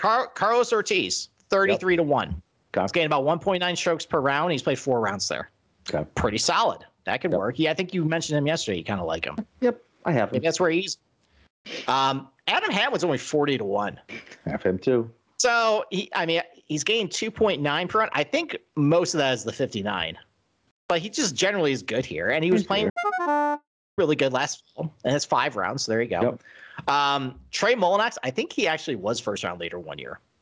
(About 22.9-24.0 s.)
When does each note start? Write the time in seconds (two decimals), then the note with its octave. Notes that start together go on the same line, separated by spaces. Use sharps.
22.97 F5
23.04 G#4
23.12 F#5
23.19 F4
23.26 D4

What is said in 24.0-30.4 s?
really good last fall, and it's five rounds. So there you go. Yep. Um, Trey Mullinax, I think he actually was first round leader one year.